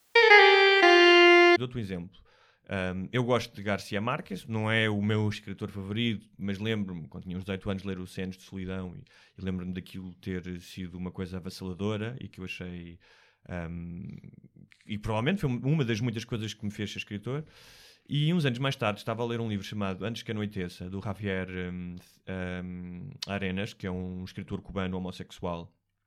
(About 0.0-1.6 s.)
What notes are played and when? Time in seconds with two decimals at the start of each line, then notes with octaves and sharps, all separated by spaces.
0.15 A#4
0.23 A4
0.30 G#4
0.39 G4
0.83 F4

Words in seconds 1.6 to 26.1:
E dou-te um exemplo. Ahm, eu gosto de Garcia Marques, não é o meu escritor favorito, mas lembro-me, quando tinha uns 18 anos, ler o Cenos de Solidão e, e lembro-me daquilo ter sido uma coisa avassaladora e que eu achei. ahm, e provavelmente foi uma das muitas coisas que me fez ser escritor. E uns anos mais tarde estava a ler um livro chamado Antes que Anoiteça, do Javier hum, Arenas, que é um escritor cubano homossexual,